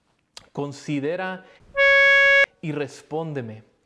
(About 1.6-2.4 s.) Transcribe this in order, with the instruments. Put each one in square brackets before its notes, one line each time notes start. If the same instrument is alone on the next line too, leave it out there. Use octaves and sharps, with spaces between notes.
[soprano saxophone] C#5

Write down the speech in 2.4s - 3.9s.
y respóndeme,